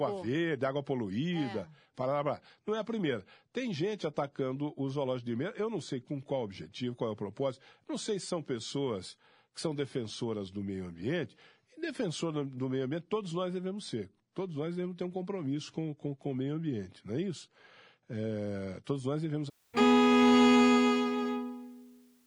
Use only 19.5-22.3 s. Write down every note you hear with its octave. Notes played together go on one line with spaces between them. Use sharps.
B3 G#4